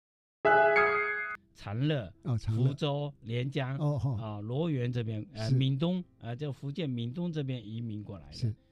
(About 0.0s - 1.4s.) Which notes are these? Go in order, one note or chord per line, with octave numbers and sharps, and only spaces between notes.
G#4 E5 G#5 F#6
D#6 F6 G#6 C7 C#7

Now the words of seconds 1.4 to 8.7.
长乐、福州、连江、哦啊罗源这边，呃，闽东，呃，就福建闽东这边移民过来的，是，